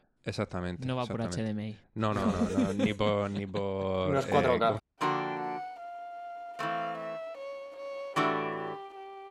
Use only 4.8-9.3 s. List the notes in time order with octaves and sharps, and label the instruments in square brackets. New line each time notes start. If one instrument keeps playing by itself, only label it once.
[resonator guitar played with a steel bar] D3 F3 A#3 D4 F#4 [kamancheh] G5
[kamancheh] F#5
F5
[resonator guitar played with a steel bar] E3 A3 C4 [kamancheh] F5
[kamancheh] E5
C#5
C#5
[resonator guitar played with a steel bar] A2 E3 A3 D4 F#4 [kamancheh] G4
[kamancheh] G4
G4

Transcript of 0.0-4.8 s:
Exactamente. No va por. HDMI. No, no, no, no, ni por... Ni por No es eh, 4K.